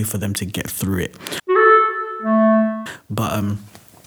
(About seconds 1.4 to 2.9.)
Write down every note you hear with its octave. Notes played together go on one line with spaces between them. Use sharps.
F#4
A4
A3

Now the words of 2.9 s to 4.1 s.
But um